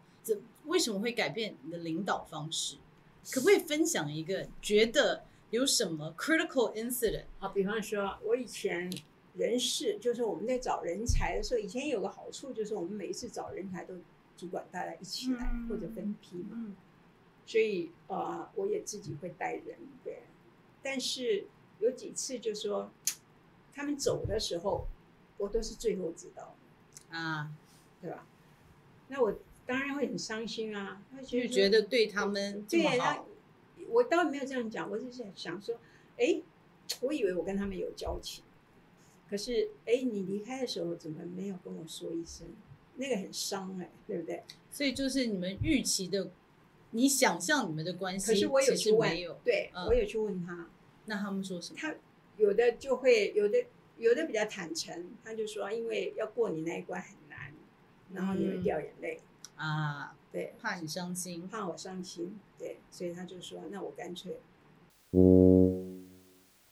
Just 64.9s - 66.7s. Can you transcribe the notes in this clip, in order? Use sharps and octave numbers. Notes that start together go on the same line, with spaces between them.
F#2